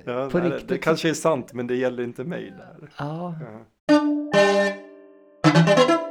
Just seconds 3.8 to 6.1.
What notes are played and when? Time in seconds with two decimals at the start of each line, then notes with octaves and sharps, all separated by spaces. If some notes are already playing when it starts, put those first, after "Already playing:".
3.89 D4
4.33 G3
5.44 D3
5.55 E3
5.67 G3
5.77 B3
5.88 E4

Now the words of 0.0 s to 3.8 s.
Ja, på nej, riktigt. Det kanske är sant men det gäller inte mig där. ja, Ja,